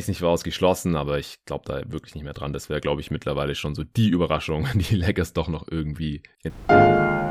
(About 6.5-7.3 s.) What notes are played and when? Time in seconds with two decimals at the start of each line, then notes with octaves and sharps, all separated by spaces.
6.69 D#2 D3 F3 G#3 F5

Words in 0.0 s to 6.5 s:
ich es nicht für ausgeschlossen, aber ich glaube da wirklich nicht mehr dran. Das wäre, glaube ich, mittlerweile schon so die Überraschung, die Lakers doch noch irgendwie in